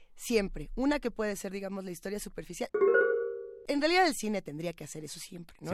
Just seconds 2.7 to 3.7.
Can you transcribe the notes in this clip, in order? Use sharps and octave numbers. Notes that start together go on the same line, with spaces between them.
G#4
G4
A#4
C5
G#4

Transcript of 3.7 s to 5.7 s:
En realidad el cine tendría que hacer eso siempre, ¿no?